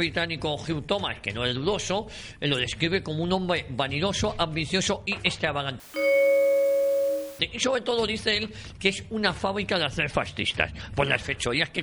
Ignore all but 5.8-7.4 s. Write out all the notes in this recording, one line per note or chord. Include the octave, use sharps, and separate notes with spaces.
D#4 C#5